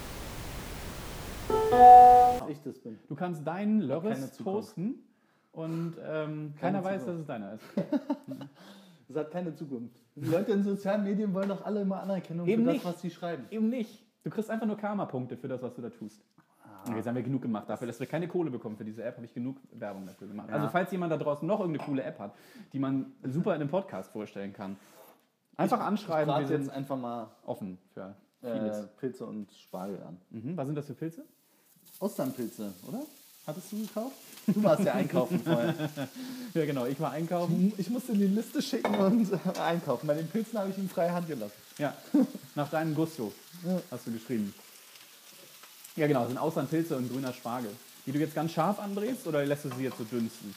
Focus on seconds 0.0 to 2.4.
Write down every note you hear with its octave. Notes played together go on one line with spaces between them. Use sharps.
A4
B3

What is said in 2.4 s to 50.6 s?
dass ich das bin. Du kannst deinen Lörres posten und ähm, keiner weiß, dass es deiner ist. Das hat keine Zukunft. Die Leute in sozialen Medien wollen doch alle immer Anerkennung Eben für nicht. das, was sie schreiben. Eben nicht. Du kriegst einfach nur Karma-Punkte für das, was du da tust. Und jetzt haben wir genug gemacht. Dafür, dass wir keine Kohle bekommen für diese App, habe ich genug Werbung dafür gemacht. Also falls jemand da draußen noch irgendeine coole App hat, die man super in einem Podcast vorstellen kann, einfach anschreiben. Ich wir jetzt einfach mal offen für äh, vieles. Pilze und Spargel an. Mhm. Was sind das für Pilze? Austernpilze, oder? Hattest du gekauft? Du warst ja einkaufen vorher. Ja, genau. Ich war einkaufen. Ich musste die Liste schicken und äh, einkaufen. Bei den Pilzen habe ich ihm freie Hand gelassen. Ja, nach deinem Gusto hast du geschrieben. Ja, genau. Sind Auslandpilze und grüner Spargel. Die du jetzt ganz scharf andrehst oder lässt du sie jetzt so dünsten?